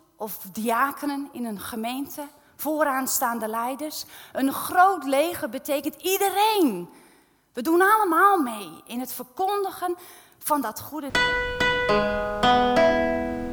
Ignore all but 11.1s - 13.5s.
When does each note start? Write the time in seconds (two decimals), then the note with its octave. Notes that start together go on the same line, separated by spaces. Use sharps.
11.15 B4
11.60 B4
11.89 G#3
12.43 B3
12.76 E4